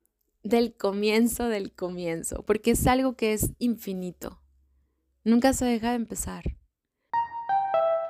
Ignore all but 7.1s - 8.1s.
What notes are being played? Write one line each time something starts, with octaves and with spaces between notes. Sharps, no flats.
A#5
G5
E5